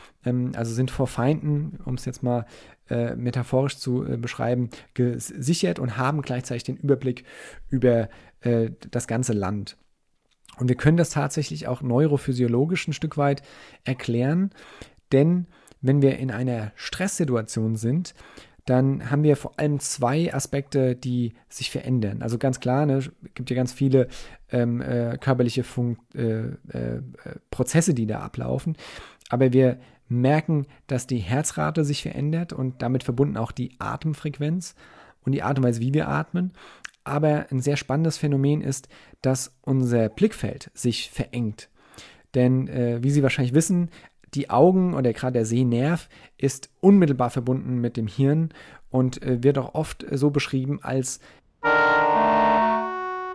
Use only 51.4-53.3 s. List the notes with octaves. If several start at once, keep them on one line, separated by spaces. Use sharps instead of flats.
D3 D#3 D4 A#4 A#5
A3
F#4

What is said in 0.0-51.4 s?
Ähm, also sind vor Feinden, um es jetzt mal äh, metaphorisch zu äh, beschreiben, gesichert und haben gleichzeitig den Überblick über äh, das ganze Land. Und wir können das tatsächlich auch neurophysiologisch ein Stück weit erklären, denn wenn wir in einer Stresssituation sind, dann haben wir vor allem zwei Aspekte, die sich verändern. Also ganz klar, es ne, gibt ja ganz viele ähm, äh, körperliche Funk äh, äh, Prozesse, die da ablaufen. Aber wir merken, dass die Herzrate sich verändert und damit verbunden auch die Atemfrequenz und die Art und Weise, wie wir atmen. Aber ein sehr spannendes Phänomen ist, dass unser Blickfeld sich verengt. Denn äh, wie Sie wahrscheinlich wissen, die Augen oder gerade der Sehnerv ist unmittelbar verbunden mit dem Hirn und äh, wird auch oft so beschrieben als